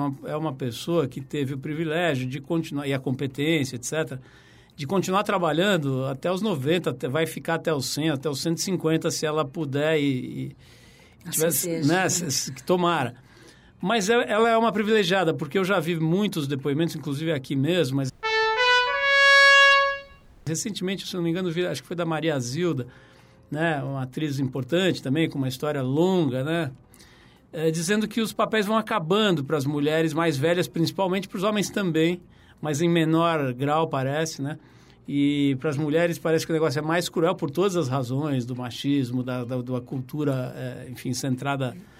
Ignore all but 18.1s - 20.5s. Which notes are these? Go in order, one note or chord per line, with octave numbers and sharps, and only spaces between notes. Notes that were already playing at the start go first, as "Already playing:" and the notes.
A4
B4
C#5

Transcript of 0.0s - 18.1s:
é uma, é uma pessoa que teve o privilégio de continuar, e a competência, etc., de continuar trabalhando até os 90, até, vai ficar até os 100, até os 150, se ela puder e, e tivesse, né, se, que tomara. Mas ela é uma privilegiada, porque eu já vi muitos depoimentos, inclusive aqui mesmo, mas